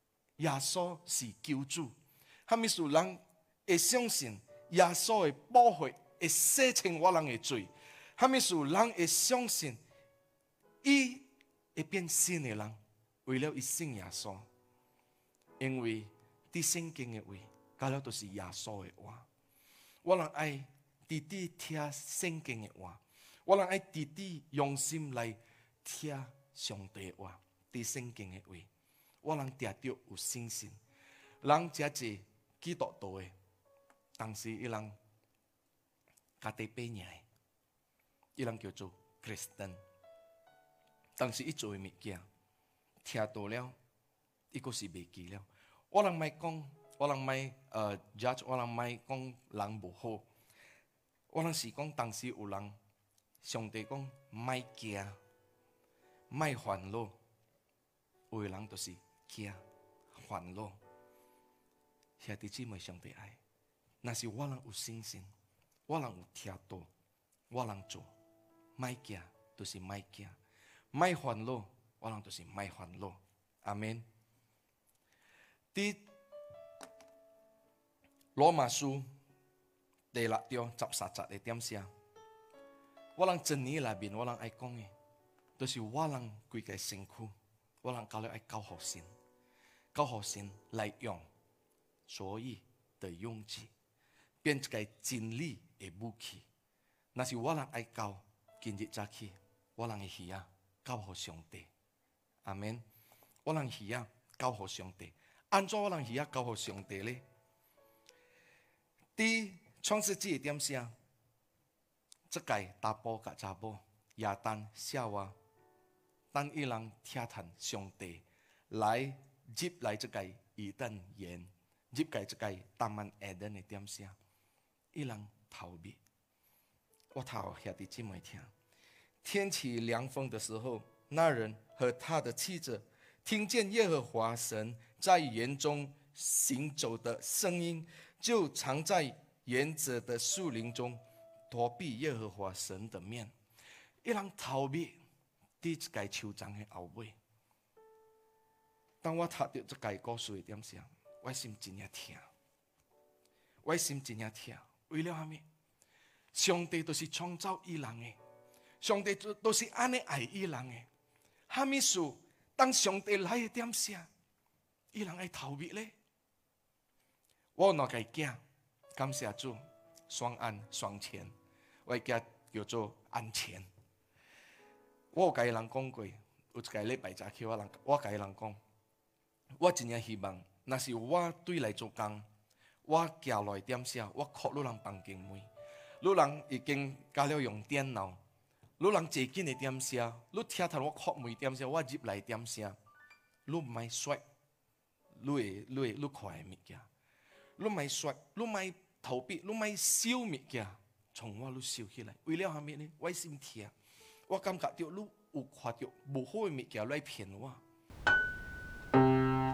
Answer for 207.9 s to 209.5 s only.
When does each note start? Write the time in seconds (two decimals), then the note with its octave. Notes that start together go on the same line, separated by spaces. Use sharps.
208.07 F#6
208.94 C3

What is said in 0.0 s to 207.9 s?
耶稣是救主；哈密属人会相信耶稣的保护会洗清我人的罪；哈密属人会相信，伊会变新的人，为了一信耶稣，因为伫圣经的话，讲了都是耶稣的话。我能爱弟弟听圣经的话，我能爱弟弟用心来听。上帝话，伫圣经的话，我人听到有信心，人遮是基督徒的。但是，伊人 家己背 p 呢？伊人叫做 Christian。但是，伊做诶物件，听到了，伊个是记了。我人卖讲，我人卖呃 judge，我人卖讲人无好。我人是讲，当时有人上帝讲，卖惊。卖烦恼有诶人著是惊烦恼兄弟姊妹相对爱若是我人有信心我人有天赋我人做莫惊著是莫惊莫烦恼我人著是莫烦恼阿门。第罗马书第六章十三节二点写，我人真年里面我人爱讲诶都是我人规个辛苦，我人家了爱教好心，教好心来用，所以的勇气，变个真理的武器。那是我人爱教，今日早起我让去啊，教好上帝。阿门。我让去啊，教好上帝。安怎我让去啊，教好上帝呢？第创世纪的点些，这个大伯甲查波亚当夏娃。当一人听从上帝，来入来这个伊登园，入来这个大满埃登的点下，一人逃避。我操，下的真美听。天起凉风的时候，那人和他的妻子听见耶和华神在园中行走的声音，就藏在园子的树林中，躲避耶和华神的面，一人逃避。这界酋长的后尾，当我读到这界故事的点上，我心真也疼，我心真也疼。为了哈咪，上帝都是创造伊人的，上帝都都是安尼爱伊人的。哈咪说，当上帝来的点下，伊人爱逃避咧。我拿个惊，感谢主，双安双全，我一家叫做安全。我有甲伊人讲过，有一个礼拜早起，我人我甲伊人讲，我真正希望，若是我对来做工，我行来点声，我靠路人房间门，路人已经教了用电脑，路人坐紧的点声，路听头我靠门点声，我入来点声。路唔系摔，路会路会看快物件，路唔系摔，路唔系逃避，路唔系笑物件，从我路笑起来，为了虾米呢？我心痛。我感觉着，你有看到无好的物件来骗我。